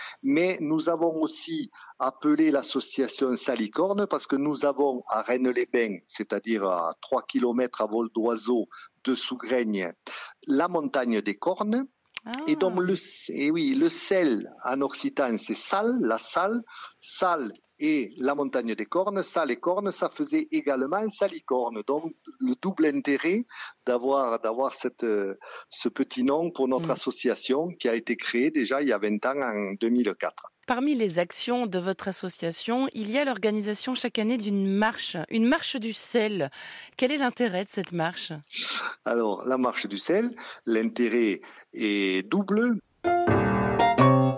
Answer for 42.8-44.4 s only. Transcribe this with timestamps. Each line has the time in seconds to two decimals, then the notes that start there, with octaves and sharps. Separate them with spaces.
43.04 F4 F5
43.27 D#1 C2
43.79 F5 A#5
43.98 C3 C5 C#5 C#6